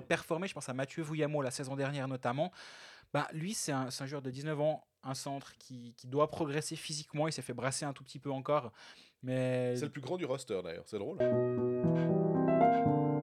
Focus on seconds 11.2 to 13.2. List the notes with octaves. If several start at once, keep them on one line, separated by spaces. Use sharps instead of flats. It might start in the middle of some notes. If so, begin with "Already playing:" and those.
Already playing: B2 D#5
B2
B2
E3
G3
C4
E5
A#3 F5
D3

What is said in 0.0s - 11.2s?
performer, je pense à Mathieu Vouillamo la saison dernière notamment, bah, lui, c'est un, un joueur de 19 ans, un centre qui, qui doit progresser physiquement. Il s'est fait brasser un tout petit peu encore. Mais C'est le plus grand du roster d'ailleurs, c'est drôle.